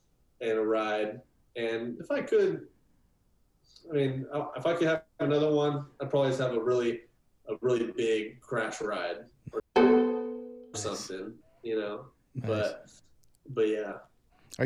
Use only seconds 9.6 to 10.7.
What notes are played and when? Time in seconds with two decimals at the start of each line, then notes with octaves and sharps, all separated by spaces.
9.76 B3 A4 C5